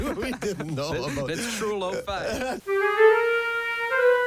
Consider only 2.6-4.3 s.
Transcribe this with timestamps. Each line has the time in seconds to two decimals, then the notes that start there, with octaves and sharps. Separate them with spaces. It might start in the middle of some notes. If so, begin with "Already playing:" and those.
2.67 G4
2.80 G#4
2.95 A4
3.09 A#4
3.90 C5
3.97 B4